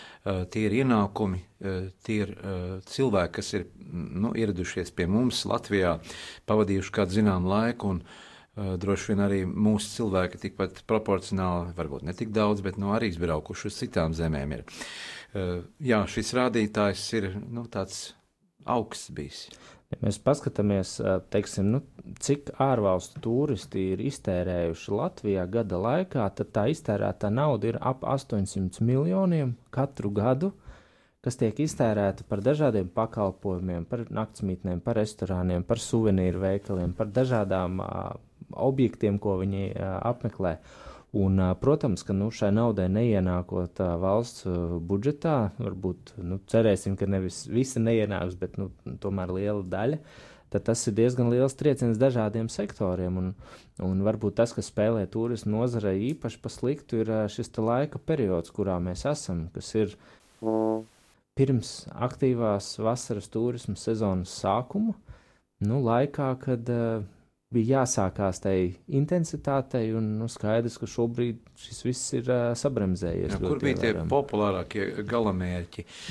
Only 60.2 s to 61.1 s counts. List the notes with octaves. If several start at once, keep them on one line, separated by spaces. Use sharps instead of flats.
A2